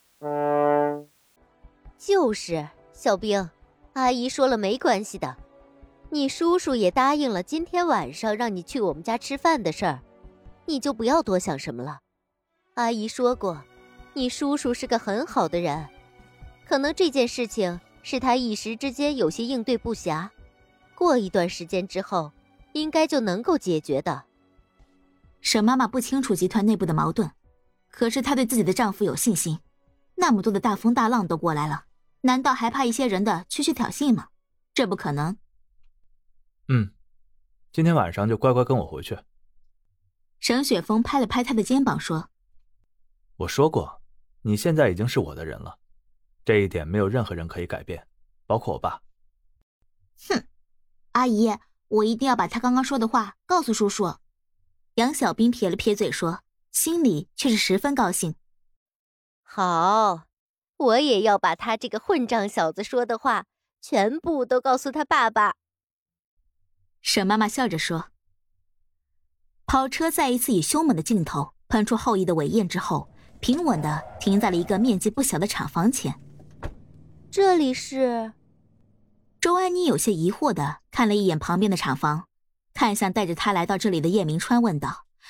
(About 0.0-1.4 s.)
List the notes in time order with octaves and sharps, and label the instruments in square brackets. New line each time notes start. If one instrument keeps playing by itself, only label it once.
[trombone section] D3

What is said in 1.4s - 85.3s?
就是小兵，阿姨说了没关系的，你叔叔也答应了今天晚上让你去我们家吃饭的事儿，你就不要多想什么了。阿姨说过，你叔叔是个很好的人，可能这件事情是他一时之间有些应对不暇，过一段时间之后。应该就能够解决的。沈妈妈不清楚集团内部的矛盾，可是她对自己的丈夫有信心。那么多的大风大浪都过来了，难道还怕一些人的区区挑衅吗？这不可能。嗯，今天晚上就乖乖跟我回去。沈雪峰拍了拍他的肩膀说：“我说过，你现在已经是我的人了，这一点没有任何人可以改变，包括我爸。”哼，阿姨，我一定要把他刚刚说的话告诉叔叔。杨小兵撇了撇嘴说，心里却是十分高兴。好，我也要把他这个混账小子说的话全部都告诉他爸爸。沈妈妈笑着说。跑车再一次以凶猛的劲头喷出后羿的尾焰之后，平稳的停在了一个面积不小的厂房前。这里是？周安妮有些疑惑的看了一眼旁边的厂房，看向带着她来到这里的叶明川，问道